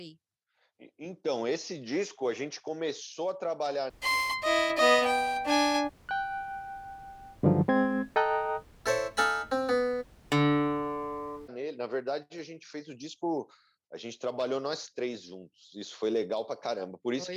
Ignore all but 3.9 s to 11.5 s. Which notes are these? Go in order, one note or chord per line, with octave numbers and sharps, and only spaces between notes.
C6
E4 D#5
B3 D#5
G5
D4 G#5
G5 F#6
G2 D3 D#3 F3 F#3
G#3 C4 G#6
A4 D#5 G5 A#5 D#6 F#6
E4 A4 C5 C#5
D#4 A4 F5 G#5 B5
C4
B3
D3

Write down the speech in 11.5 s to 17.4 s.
nele. Na verdade, a gente fez o disco, a gente trabalhou nós três juntos. Isso foi legal pra caramba. Por isso pois.